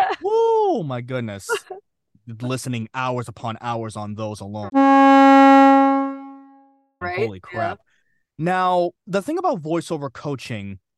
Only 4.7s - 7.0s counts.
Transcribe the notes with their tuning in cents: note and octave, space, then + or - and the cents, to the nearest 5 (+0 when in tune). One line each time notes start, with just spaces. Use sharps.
C#4 -25